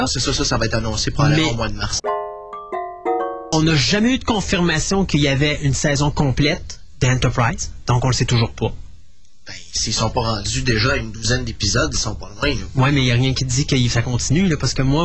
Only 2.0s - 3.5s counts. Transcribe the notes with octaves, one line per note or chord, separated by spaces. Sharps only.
G#4 C5 D#5 F5 A5 C6
D6
F#4 E5 F5
E4 F4 A#4 E5 F#5 D#6
C#5 C#6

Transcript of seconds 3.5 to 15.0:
on n'a jamais eu de confirmation qu'il y avait une saison complète d'Enterprise. Donc, on le sait toujours pas. Ben, S'ils sont pas rendus déjà à une douzaine d'épisodes, ils sont pas loin. Ouais, mais il n'y a rien qui dit que ça continue, là, parce que moi,